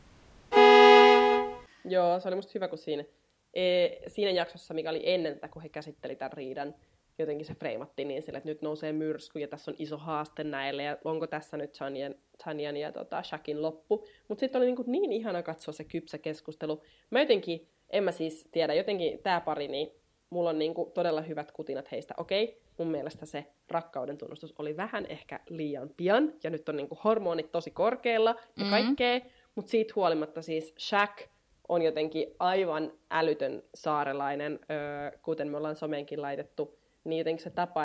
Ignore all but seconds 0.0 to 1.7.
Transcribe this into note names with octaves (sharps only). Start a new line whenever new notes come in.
B3 G#4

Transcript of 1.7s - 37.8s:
Joo, se oli musta hyvä, kun siinä, e, siinä jaksossa, mikä oli ennen tätä, kun he käsitteli tämän riidan, jotenkin se freimattiin niin sille, että nyt nousee myrsky ja tässä on iso haaste näille ja onko tässä nyt Tanjan, Tanjan ja tota, Shakin loppu. Mutta sitten oli niin, niin ihana katsoa se kypsä keskustelu. Mä jotenkin, en mä siis tiedä, jotenkin tämä pari, niin mulla on niin kuin todella hyvät kutinat heistä. Okei, mun mielestä se rakkauden tunnustus oli vähän ehkä liian pian, ja nyt on niin kuin hormonit tosi korkealla ja mm-hmm. kaikkea, mutta siitä huolimatta siis Shaq on jotenkin aivan älytön saarelainen, öö, kuten me ollaan someenkin laitettu, niin jotenkin se tapa,